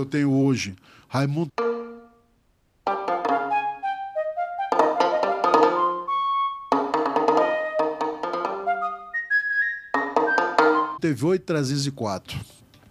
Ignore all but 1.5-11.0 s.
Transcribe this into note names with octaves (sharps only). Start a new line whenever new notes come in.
A#3
G3 G5
F3 F5
D#3
C#3 F5
G#5
G5
D#5
F5
G5
F3
D#3 D#5
F5
F3
D#5
G3
F5
F3 D#6
D#3
F3
C6
C#6
C#3
D#3
C#3
D#3
D#3
F3 D#5
D#3
D#3
F3
F3
G3
F5
D#6
A#6
G#6
G#6
A#6
C#3 A#6
D#3
G6
F3
D#3 F6
C6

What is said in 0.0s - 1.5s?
eu tenho hoje. Raimundo